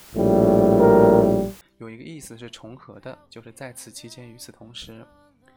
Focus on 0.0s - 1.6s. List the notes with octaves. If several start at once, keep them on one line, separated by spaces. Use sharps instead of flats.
A#1 A2 G3
A#4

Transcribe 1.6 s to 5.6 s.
有一个意思是重合的，就是在此期间与此同时。